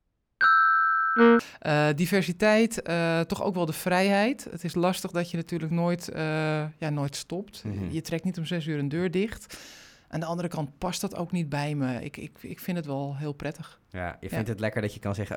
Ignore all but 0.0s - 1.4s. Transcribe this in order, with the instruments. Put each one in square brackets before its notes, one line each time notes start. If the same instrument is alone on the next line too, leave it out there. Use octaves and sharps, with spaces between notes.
[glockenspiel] E6 F#6 G6
[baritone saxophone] A#3 [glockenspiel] F#6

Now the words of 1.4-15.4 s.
Uh, diversiteit, uh, toch ook wel de vrijheid. Het is lastig dat je natuurlijk nooit, ja, nooit stopt. Mm -hmm. Je trekt niet om zes uur een deur dicht. Aan de andere kant past dat ook niet bij me. Ik, ik, ik vind het wel heel prettig. Ja, je vindt het lekker dat je kan zeggen...